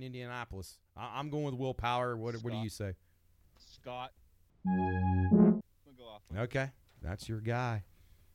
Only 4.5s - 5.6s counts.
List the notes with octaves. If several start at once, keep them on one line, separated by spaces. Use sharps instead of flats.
F#2 G#5
F3 F#3 G#3 A3